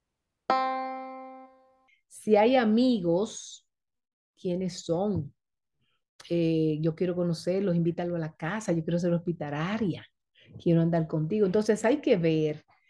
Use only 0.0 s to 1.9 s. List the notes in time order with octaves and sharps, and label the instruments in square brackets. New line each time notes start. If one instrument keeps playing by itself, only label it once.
[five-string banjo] C4